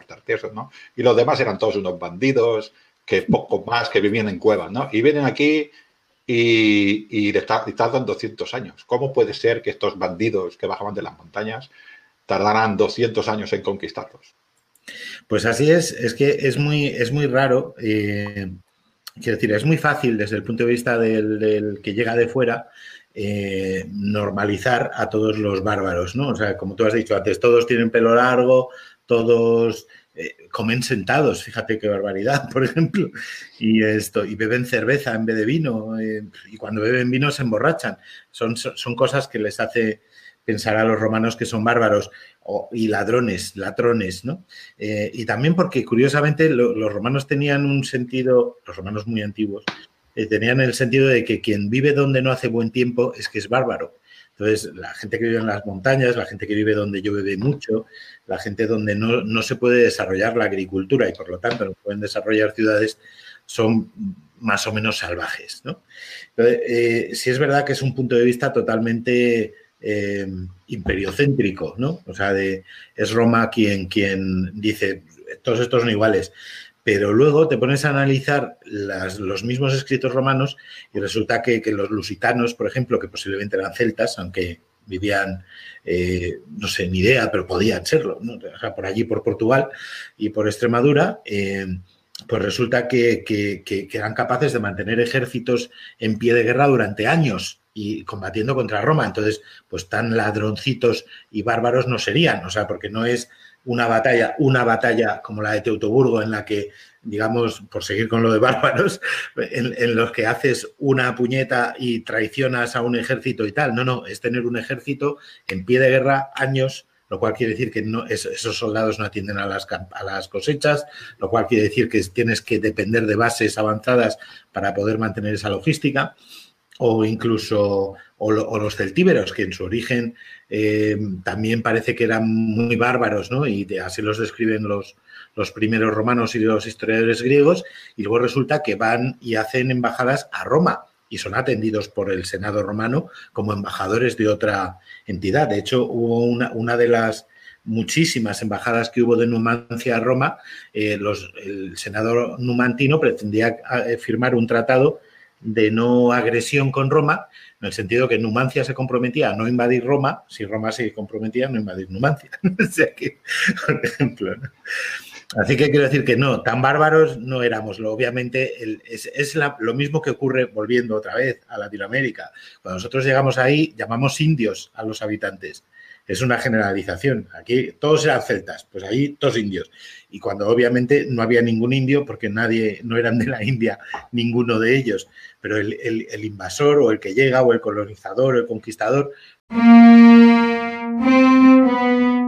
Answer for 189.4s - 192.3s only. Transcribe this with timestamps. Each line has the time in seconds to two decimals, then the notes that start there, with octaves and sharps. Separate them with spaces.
189.54 A#3
191.03 C4
191.64 B3